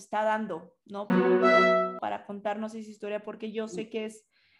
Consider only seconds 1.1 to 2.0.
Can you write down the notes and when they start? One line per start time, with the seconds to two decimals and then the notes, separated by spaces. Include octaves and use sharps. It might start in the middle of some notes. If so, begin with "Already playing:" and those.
Already playing: F#3 B3
1.44 E5